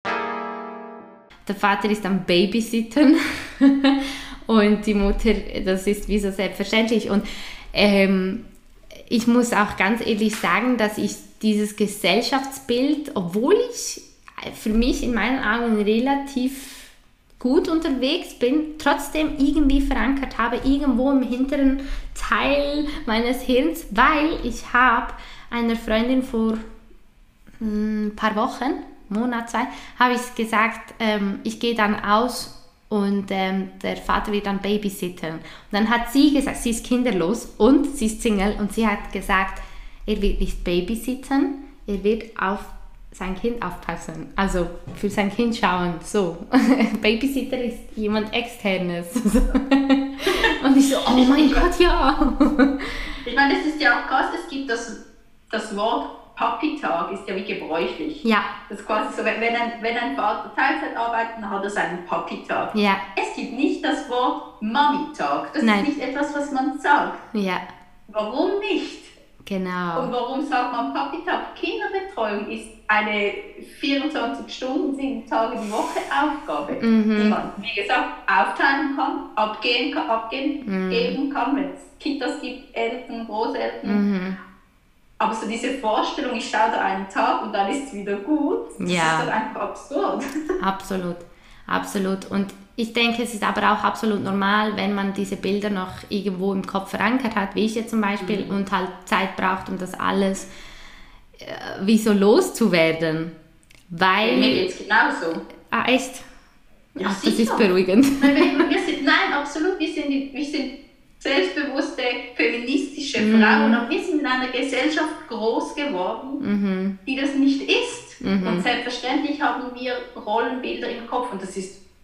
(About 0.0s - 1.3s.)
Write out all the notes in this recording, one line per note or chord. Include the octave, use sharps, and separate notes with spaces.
G3 A#3 E4 G#4 A4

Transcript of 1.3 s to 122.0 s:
der Vater ist am Babysitten und die Mutter, das ist wie so selbstverständlich. Und ähm, ich muss auch ganz ehrlich sagen, dass ich dieses Gesellschaftsbild, obwohl ich für mich in meinen Augen relativ gut unterwegs bin, trotzdem irgendwie verankert habe, irgendwo im hinteren Teil meines Hirns, weil ich habe einer Freundin vor ein hm, paar Wochen, Monat, zwei, habe ich gesagt, ähm, ich gehe dann aus und ähm, der Vater wird dann babysitten. Und dann hat sie gesagt, sie ist kinderlos und sie ist Single und sie hat gesagt, er wird nicht babysitten, er wird auf sein Kind aufpassen, also für sein Kind schauen, so. Babysitter ist jemand externes. und ich so, oh mein Gott, ja. Ich meine, es ist ja auch krass, es gibt das, das Wort Papi-Tag ist ja wie gebräuchlich. Ja. Das ist quasi so, wenn ein, wenn ein Vater Teilzeit arbeitet, dann hat er seinen Papi-Tag. Ja. Es gibt nicht das Wort Mami-Tag. Das Nein. ist nicht etwas, was man sagt. Ja. Warum nicht? Genau. Und warum sagt man Papi-Tag? Kinderbetreuung ist eine 24 Stunden, 7 Tage die Woche Aufgabe, mhm. die man, wie gesagt, aufteilen kann, abgehen kann, abgehen mhm. geben kann, wenn es Kitas gibt, Eltern, Großeltern. Mhm. Aber so diese Vorstellung, ich schaue da einen Tag und dann ist es wieder gut, das ja. ist doch einfach absurd. Absolut, absolut. Und ich denke, es ist aber auch absolut normal, wenn man diese Bilder noch irgendwo im Kopf verankert hat, wie ich jetzt zum Beispiel, mhm. und halt Zeit braucht, um das alles äh, wie so loszuwerden. Weil. Mir geht es genauso. Ah, echt? Ja, Ach, das ist beruhigend. wir, wir sind, nein, absolut. Wir sind, wir sind selbstbewusste, feministische mhm. Frauen. Und wir sind in einer Gesellschaft groß geworden, mhm. die das nicht ist. Mhm. Und selbstverständlich haben wir Rollenbilder im Kopf und das ist